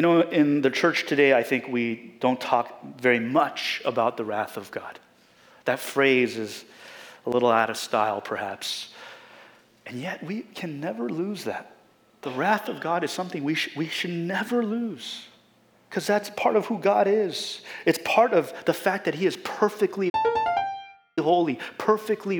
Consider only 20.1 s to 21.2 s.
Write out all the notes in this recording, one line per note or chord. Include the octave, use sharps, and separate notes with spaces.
A5
A#4
A5
F5
G5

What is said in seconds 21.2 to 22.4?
holy, perfectly